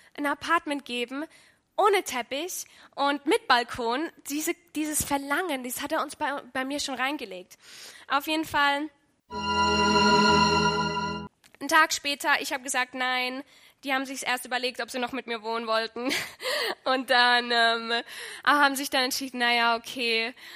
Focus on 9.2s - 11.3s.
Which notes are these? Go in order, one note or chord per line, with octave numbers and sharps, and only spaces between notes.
E2 G#3 B5 F6